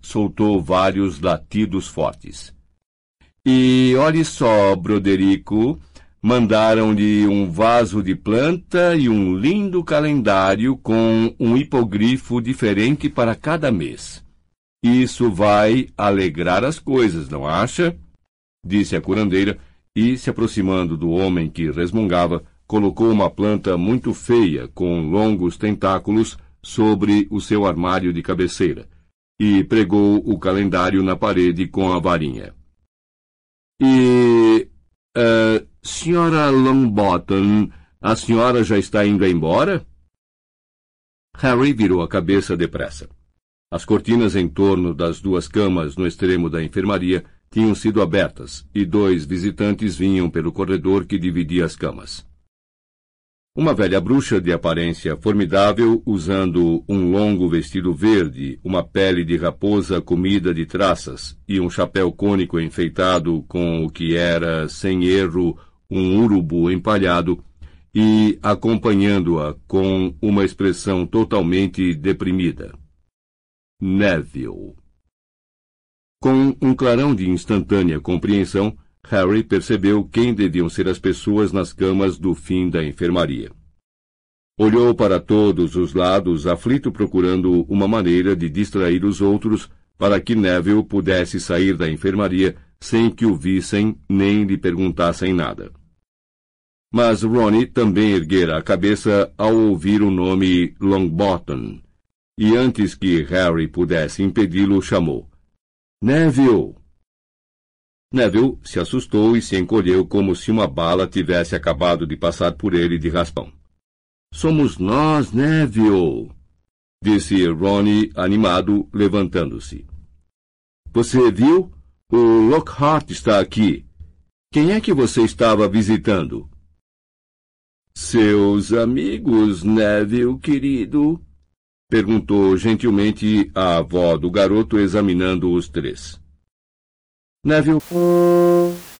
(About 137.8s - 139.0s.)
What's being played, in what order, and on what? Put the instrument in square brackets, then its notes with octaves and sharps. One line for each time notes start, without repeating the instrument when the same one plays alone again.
[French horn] F3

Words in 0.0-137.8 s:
soltou vários latidos fortes. E olhe só, Broderico, mandaram-lhe um vaso de planta e um lindo calendário com um hipogrifo diferente para cada mês. Isso vai alegrar as coisas, não acha? Disse a curandeira e, se aproximando do homem que resmungava, colocou uma planta muito feia com longos tentáculos sobre o seu armário de cabeceira e pregou o calendário na parede com a varinha. E. Uh, senhora Longbottom, a senhora já está indo embora? Harry virou a cabeça depressa. As cortinas em torno das duas camas no extremo da enfermaria tinham sido abertas e dois visitantes vinham pelo corredor que dividia as camas. Uma velha bruxa de aparência formidável, usando um longo vestido verde, uma pele de raposa comida de traças e um chapéu cônico enfeitado com o que era, sem erro, um urubu empalhado, e acompanhando-a com uma expressão totalmente deprimida. Neville. Com um clarão de instantânea compreensão, Harry percebeu quem deviam ser as pessoas nas camas do fim da enfermaria. Olhou para todos os lados, aflito procurando uma maneira de distrair os outros para que Neville pudesse sair da enfermaria sem que o vissem nem lhe perguntassem nada. Mas Ronnie também erguera a cabeça ao ouvir o nome Longbottom, e antes que Harry pudesse impedi-lo, chamou. Neville! Neville se assustou e se encolheu como se uma bala tivesse acabado de passar por ele de raspão. Somos nós, Neville! disse Ronnie animado, levantando-se. Você viu? O Lockhart está aqui. Quem é que você estava visitando? Seus amigos, Neville, querido, Perguntou gentilmente a avó do garoto examinando os três. Neville